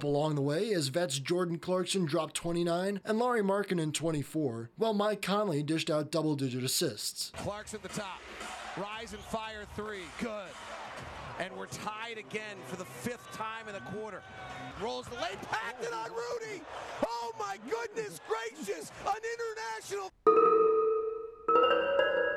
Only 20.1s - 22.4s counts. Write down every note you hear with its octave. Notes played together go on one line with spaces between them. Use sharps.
A4
A#4
A4
A#4
B4
C5
B4 C#5
C5 D5
B4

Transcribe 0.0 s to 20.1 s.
along the way as vets Jordan Clarkson dropped 29 and Lauri Markkanen 24, while Mike Conley dished out double digit assists. Clark's at the top. Rise and fire three. Good. And we're tied again for the fifth time in the quarter. Rolls the lane, packed it on Rudy. Oh my goodness gracious! An international